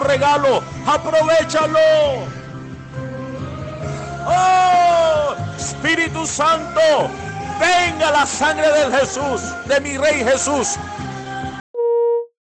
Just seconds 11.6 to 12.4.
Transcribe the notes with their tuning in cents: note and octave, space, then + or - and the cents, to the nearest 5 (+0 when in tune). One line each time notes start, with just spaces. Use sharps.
A#4 +15